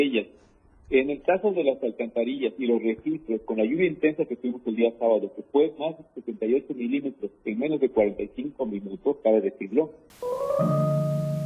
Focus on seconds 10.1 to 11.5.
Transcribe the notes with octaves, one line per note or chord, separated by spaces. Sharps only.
B4
C5
C#5
D5
D3 F3 A3 D#5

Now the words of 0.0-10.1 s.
ellas. En el caso de las alcantarillas y los registros, con la lluvia intensa que tuvimos el día sábado, que fue más de 78 milímetros en menos de 45 minutos, cabe decirlo,